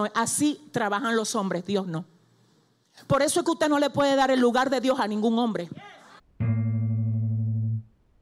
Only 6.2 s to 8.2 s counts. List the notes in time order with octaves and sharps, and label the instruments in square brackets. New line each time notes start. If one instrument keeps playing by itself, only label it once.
[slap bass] A2 A#3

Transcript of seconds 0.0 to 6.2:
es. Así trabajan los hombres, Dios no. Por eso es que usted no le puede dar el lugar de Dios a ningún hombre.